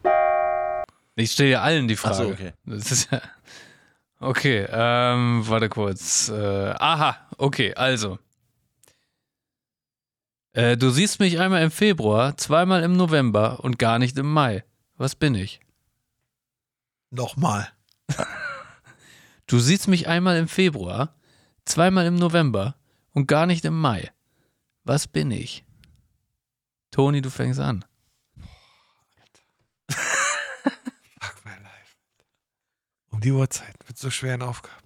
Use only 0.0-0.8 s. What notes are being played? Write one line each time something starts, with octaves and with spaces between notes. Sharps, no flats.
F#4 D#5 F5 G5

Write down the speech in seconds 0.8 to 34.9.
ich stelle ja allen die Ach Frage. so, okay. Das ist ja Okay, ähm, warte kurz. Äh, aha, okay, also. Äh, du siehst mich einmal im Februar, zweimal im November und gar nicht im Mai. Was bin ich? Nochmal. Du siehst mich einmal im Februar, zweimal im November und gar nicht im Mai. Was bin ich? Toni, du fängst an. Fuck my life. Um die Uhrzeit mit so schweren Aufgaben.